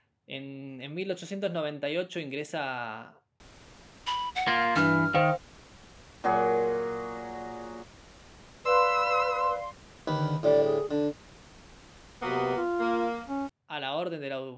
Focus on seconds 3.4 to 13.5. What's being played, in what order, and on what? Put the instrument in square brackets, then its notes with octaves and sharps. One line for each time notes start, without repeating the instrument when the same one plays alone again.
[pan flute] B5
F#5
[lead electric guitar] A#3 F4
[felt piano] G2 [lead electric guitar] E3 [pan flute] F6
[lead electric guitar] D#3 [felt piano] C5 F5
[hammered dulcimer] A#2 F#3 F#4 G#4
[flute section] B4 [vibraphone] D5 F5 [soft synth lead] C6 [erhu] E6
[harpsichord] D#2 D#3 B4 [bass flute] D3
[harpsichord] A2 D3 G3 [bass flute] D5
[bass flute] G#4
[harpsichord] D3 [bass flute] D4
[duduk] C3 [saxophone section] F#3 A#3 B3
[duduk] F4
[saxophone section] A#3
[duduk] C#4